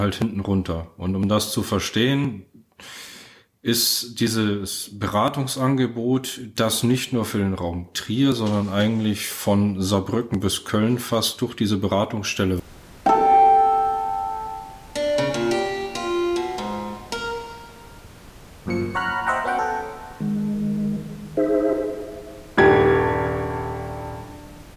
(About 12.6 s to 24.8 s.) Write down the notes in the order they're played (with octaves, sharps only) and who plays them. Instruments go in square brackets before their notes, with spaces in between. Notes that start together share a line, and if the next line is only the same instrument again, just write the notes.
[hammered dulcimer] A4 G5
[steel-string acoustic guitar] D4
C#3
A#2
G4
F4
B2
G#2
A#4
[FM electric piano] G1 F#2 A#2 F3 C#7
C#5 F#5 A#5 B5 F6 F#6
C5 D#5 E5 F#5 G5 A#5
B3 C#4 F#4 F#5 G5
A4
[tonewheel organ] D#3 G#3
D#4 G#4 C5 E5
[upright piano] D#1 G2 G4 G#6